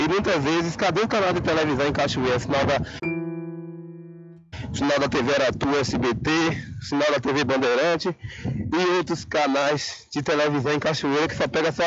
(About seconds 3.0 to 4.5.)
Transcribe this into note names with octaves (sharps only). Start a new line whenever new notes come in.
E3 F3 D7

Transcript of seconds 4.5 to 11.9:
sinal da TV Aratu, SBT, sinal da TV Bandeirante e outros canais de televisão em Cachoeira que só pega só